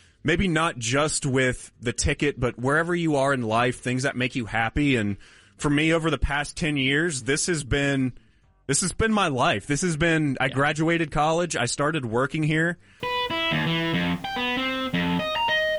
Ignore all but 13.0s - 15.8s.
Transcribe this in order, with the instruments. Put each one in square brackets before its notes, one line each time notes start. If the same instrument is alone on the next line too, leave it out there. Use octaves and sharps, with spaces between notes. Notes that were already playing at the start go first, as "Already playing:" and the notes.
[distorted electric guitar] B4
E4
D#2
E3
F2
G5
B3
C4
F2
D#5
A#5
D#5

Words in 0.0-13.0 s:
maybe not just with the ticket, but wherever you are in life, things that make you happy, and for me over the past 10 years, this has been, this has been my life. This has been, I graduated college, I started working here,